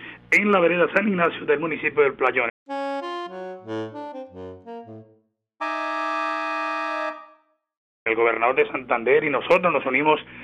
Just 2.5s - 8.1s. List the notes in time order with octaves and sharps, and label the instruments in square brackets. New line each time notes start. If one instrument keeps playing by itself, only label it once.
[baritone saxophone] C#4
F4
F#3
A2
D4
C4
F#2
A#3
A2
[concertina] D#4 D#5 E5 G#5 A#5 D6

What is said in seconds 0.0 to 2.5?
en la vereda San Ignacio del municipio del Playón.